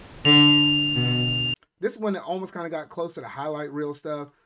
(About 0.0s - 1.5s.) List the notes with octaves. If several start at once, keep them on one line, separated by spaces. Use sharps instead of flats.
D3 F7
B2